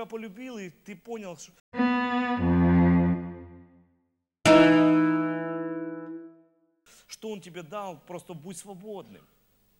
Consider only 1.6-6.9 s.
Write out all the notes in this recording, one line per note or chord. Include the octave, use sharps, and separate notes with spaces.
B3
F2
E3 D#4